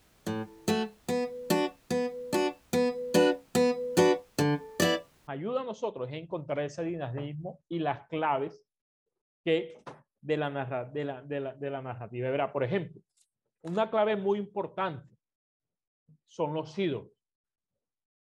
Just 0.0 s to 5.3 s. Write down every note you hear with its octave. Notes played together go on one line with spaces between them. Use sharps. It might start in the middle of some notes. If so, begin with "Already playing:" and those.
A2
A3 F#4
B3
D4 F#4
B3
D4 F#4
B3
D4 F#4 B4
B3
D4 F#4 B4
D3
B3 E4 D5